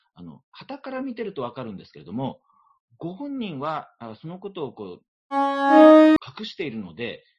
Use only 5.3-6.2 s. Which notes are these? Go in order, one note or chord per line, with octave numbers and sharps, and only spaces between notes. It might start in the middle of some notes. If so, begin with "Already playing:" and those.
Already playing: C#4 C#5
D#4 D#5